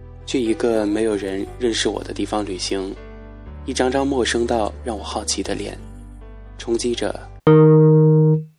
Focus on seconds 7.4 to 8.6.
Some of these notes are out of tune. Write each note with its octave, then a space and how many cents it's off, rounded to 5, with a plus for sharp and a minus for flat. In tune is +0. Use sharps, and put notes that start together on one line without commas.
D#3 +0 A#4 +0